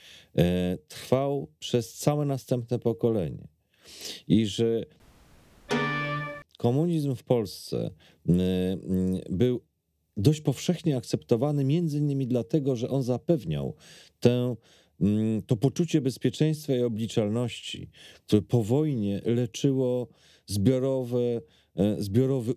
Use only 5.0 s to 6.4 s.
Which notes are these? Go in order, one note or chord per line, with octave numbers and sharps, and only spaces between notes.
D3 A#3 B3 G#4 D5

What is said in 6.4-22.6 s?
komunizm w Polsce m, był dość powszechnie akceptowany, między innymi dlatego, że on zapewniał tę, to poczucie bezpieczeństwa i obliczalności, które po wojnie leczyło zbiorowe, e, zbiorowy